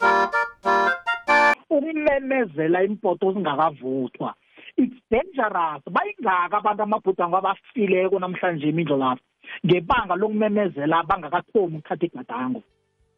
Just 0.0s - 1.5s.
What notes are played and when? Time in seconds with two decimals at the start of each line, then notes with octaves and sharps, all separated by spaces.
0.01 G3 A#3 F4 A#4
0.33 A#4 D5
0.65 G3 A#3 F4
0.86 C5 F5
1.07 F5 A#5
1.28 A#3 D4 F4 D5 G5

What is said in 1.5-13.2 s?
ukumemezela impoto zingakavuthwa it's dangerous. Bayingaka abantu amabhudango abafileko namhlanje imindlo lapho ngebanga lokumemezela bangakathomi ukuthatha igadango.